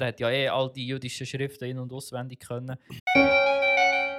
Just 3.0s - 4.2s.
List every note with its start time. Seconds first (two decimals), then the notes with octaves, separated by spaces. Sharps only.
3.07 F#5
3.15 C#4 G5
3.31 G5
3.46 G#5
3.62 G5
3.77 F#5
3.93 G5